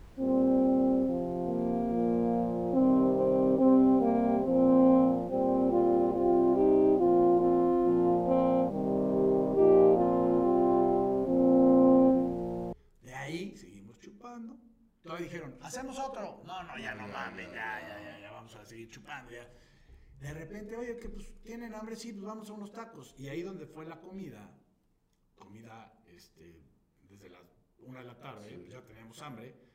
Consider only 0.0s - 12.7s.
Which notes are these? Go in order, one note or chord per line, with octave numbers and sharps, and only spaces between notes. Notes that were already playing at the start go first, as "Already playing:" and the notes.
A#2 G3 C4
C3 F3
A#3
A#2 F3
C3 D#3 G3 C4
C4
C3 G3 C4
A#3
A#2 F3 C4
A#2 G3 C4
C4 F4
C3 G3 C4 F4
D#4 G4
A#2 F3 C4 F4
C4 F4
A#2 F3
C4
C3 D#3 G3
A#2 F3 D#4 G4
C4 F4
C3 G3
A#2 F3 C4
A#2 F3